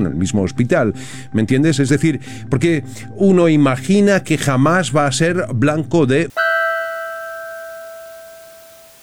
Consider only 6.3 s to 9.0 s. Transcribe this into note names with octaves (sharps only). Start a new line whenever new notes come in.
E5 E6 F#6 G6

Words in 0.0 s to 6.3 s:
en el mismo hospital. ¿Me entiendes? Es decir, porque uno imagina que jamás va a ser blanco de